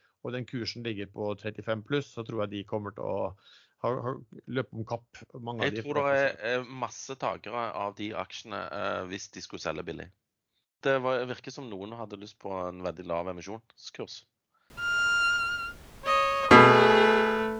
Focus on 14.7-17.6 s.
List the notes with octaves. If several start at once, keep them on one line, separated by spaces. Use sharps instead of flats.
F6
C#5 D#5
B2 A3 G#4 B4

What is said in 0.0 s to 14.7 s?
og den kursen ligger på 35 pluss, så tror jeg de kommer til å ha, har løpt om kapp. Mange jeg av de tror det er masse takere av de aksjene eh, hvis de skulle selge billig. Det var, virker som noen hadde lyst på en veldig lav emisjonskurs.